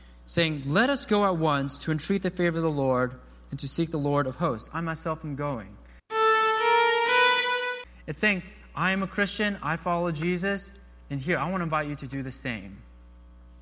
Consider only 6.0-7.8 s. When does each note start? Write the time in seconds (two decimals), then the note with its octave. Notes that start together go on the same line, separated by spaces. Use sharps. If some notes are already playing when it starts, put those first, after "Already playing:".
6.12 A4
6.59 A#4
7.07 B4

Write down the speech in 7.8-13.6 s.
It's saying, I am a Christian, I follow Jesus, and here, I want to invite you to do the same.